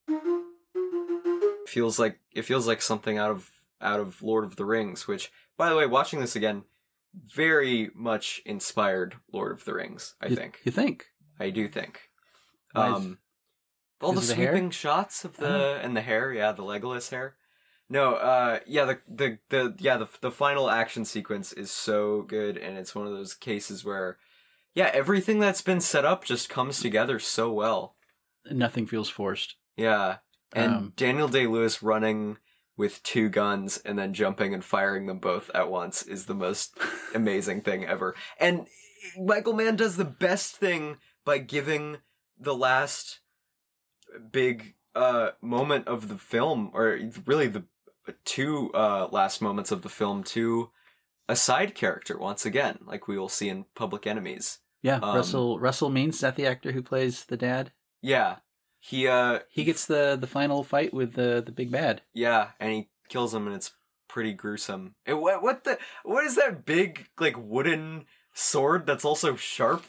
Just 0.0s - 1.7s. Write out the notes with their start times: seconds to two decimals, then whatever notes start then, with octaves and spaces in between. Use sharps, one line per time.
0.08 D#4
0.25 F4
0.75 F#4
0.92 F4
1.08 F4
1.25 F4
1.41 G#4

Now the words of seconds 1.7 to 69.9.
feels like it feels like something out of out of Lord of the Rings, which by the way, watching this again very much inspired Lord of the Rings, I You- think. You think? I do think. Um, all the the hair? sweeping shots of the and the hair, yeah, the Legolas hair. No, uh, yeah, the the the yeah the the final action sequence is so good, and it's one of those cases where, yeah, everything that's been set up just comes together so well. Nothing feels forced. Yeah, and Um, Daniel Day Lewis running with two guns and then jumping and firing them both at once is the most amazing thing ever. And Michael Mann does the best thing by giving the last big uh moment of the film or really the two uh last moments of the film to a side character once again like we will see in Public Enemies. Yeah, Um, Russell Russell Means is that the actor who plays the dad? Yeah. He uh He gets the the final fight with the the big bad. Yeah, and he kills him, and it's pretty gruesome. And what what the what is that big like wooden sword that's also sharp?